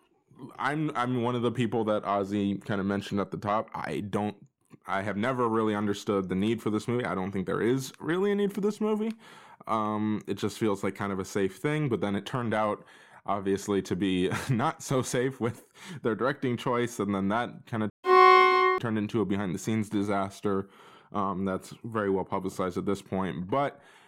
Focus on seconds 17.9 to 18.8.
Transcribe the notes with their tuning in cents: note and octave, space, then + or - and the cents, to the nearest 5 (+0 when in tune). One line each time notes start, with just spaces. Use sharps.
F#4 +5 C6 +20